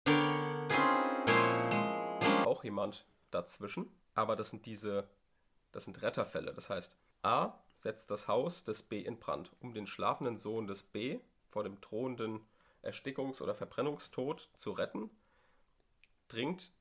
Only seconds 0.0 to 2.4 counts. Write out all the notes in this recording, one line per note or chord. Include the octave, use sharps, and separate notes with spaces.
D3 B3 D4 A#4 C#5 G5
C4 C#4 D#4 F4 G#4 B4
A#2 F3 G#3 E4 C5 C#5
G#3
F3 G3 G#3 A#3 C#4 D4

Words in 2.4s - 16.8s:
auch jemand dazwischen. Aber das sind diese, das sind Retterfälle. Das heißt, A setzt das Haus des B in Brand, um den schlafenden Sohn des B vor dem drohenden Erstickungs- oder Verbrennungstod zu retten, dringt